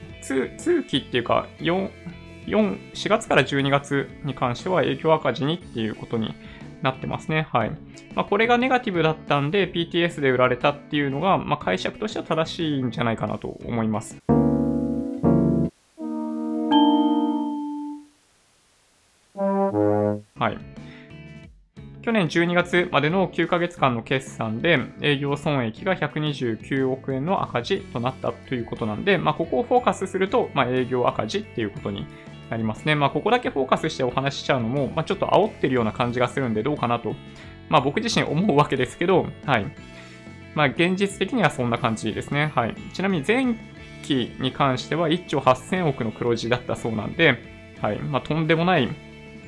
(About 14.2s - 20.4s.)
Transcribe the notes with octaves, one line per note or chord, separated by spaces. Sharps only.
D2 A#3 B3 C#4 E4
D#1 D3 F3 A#3 C#4 E4
A#3 D#4
D4 A5 G7
G3
G#2